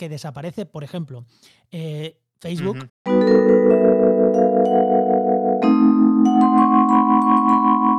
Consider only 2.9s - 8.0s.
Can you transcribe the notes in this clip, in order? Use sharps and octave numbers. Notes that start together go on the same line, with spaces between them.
G3 B3 D#4 F#4 B4
A4
A#4
B4
E5
F5
F#5
A3 C4 D#4
F#5
C6
C#6
B5
C#6
C#6
B5
C6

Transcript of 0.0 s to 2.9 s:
que desaparece? Por ejemplo, eh, Facebook,